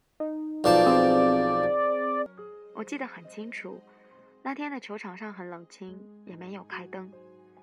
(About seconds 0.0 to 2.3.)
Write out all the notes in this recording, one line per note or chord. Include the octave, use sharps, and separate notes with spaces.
D#4
B1 F3 D5 A5
C4 G#4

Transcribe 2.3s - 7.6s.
我记得很清楚。那天的球场上很冷清，也没有开灯，